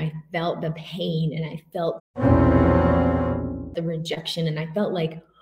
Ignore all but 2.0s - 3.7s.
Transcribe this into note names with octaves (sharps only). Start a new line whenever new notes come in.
A#1 E2 B2 C4 C#4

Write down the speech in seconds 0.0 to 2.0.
I felt the pain, and I felt